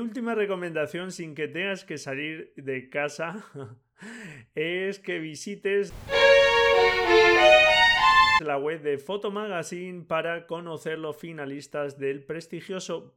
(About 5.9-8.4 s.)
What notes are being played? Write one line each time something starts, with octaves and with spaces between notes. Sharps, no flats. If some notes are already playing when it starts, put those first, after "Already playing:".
A#4 C#5
F#4 A#4
F4 A4
D#5 F#5
F#5 A#5
A5 C6